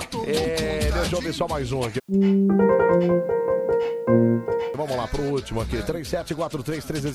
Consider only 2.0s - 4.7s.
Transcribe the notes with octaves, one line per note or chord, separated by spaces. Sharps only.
G3
G4
A#4
C5
A#4
F3 C5
C5
A#4
C5
A#4
A#2 C5
A#4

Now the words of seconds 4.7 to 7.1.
Vamos lá pro último aqui. 374313.